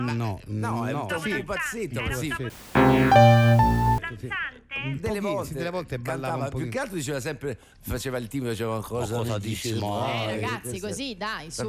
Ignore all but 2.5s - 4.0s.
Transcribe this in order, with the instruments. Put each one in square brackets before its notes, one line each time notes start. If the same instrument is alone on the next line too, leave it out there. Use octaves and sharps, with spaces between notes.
[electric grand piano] C#2 C3
[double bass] A#2 [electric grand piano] D5 G5
[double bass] A#1 [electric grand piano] A5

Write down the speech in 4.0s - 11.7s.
danzante? Un Delle volte, sì, delle volte ballava cantava, un più che altro diceva sempre faceva il timido diceva cosa, cosa dici dici, mai?" mai? Eh, ragazzi, Questo- così, dai, su.